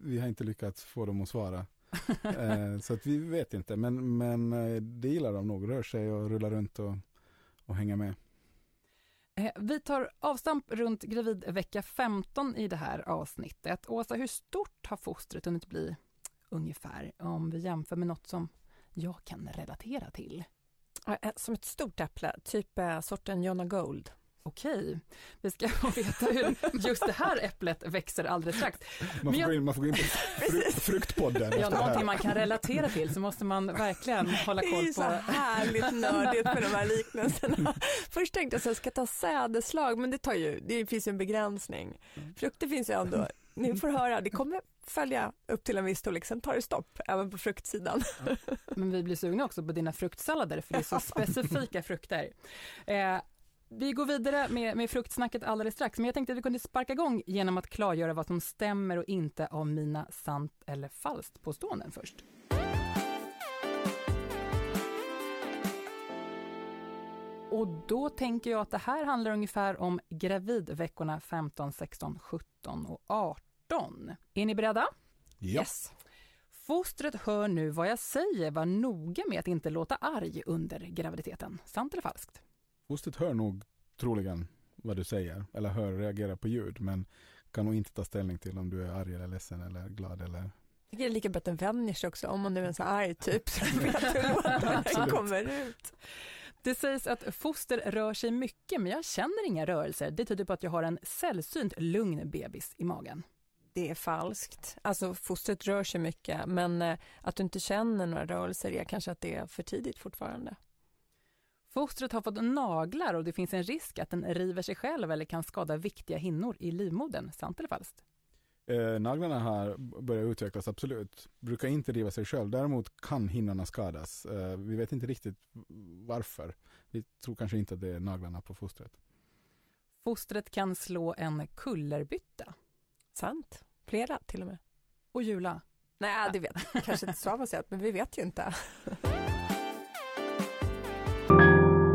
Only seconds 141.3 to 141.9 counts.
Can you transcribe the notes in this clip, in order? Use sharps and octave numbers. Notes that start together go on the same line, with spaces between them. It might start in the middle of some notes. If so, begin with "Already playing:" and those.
Already playing: F2 D#3 G3 D6
G#6